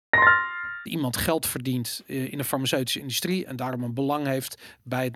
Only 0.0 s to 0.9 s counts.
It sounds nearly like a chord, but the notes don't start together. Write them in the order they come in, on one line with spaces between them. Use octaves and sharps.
A#6 C6 A6 F6